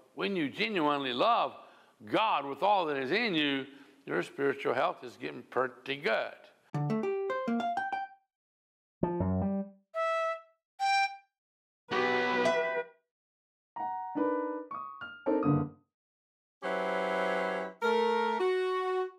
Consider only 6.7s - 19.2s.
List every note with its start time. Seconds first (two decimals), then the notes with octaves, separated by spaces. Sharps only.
6.74 D3
6.90 A3
7.03 G4
7.30 C5
7.48 A#3
7.60 F5
7.77 G5
7.92 G5
9.03 F3
9.20 F#2
9.41 G3
9.94 E5
10.80 G5
11.91 F#3 B3 F#4 G4 B4
12.45 E5
13.76 F#5 A#5
14.15 D4 D#4 A#4 B4 B5
14.71 C#6 D#6
15.01 F6
15.26 C4 D4 D#4 A4 A#4 C5
15.43 F#1 G2 D3 A#3 D#6
16.63 F#3 C#4 E4 G4 B4 C5
17.83 A3 A#4
18.40 F#4